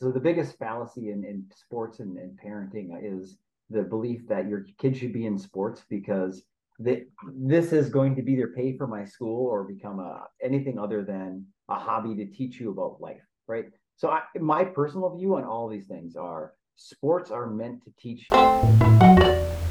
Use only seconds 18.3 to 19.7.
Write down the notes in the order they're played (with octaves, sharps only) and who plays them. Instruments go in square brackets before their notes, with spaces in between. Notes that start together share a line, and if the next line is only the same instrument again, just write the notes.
[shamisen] A3 C4
[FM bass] A2
[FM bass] A2 [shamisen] E4
[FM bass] F#3 [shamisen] D#5 F#5
[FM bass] E2 [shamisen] F#4 D5